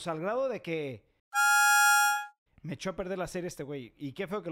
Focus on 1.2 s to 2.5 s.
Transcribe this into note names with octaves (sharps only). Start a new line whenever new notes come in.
G#5 F6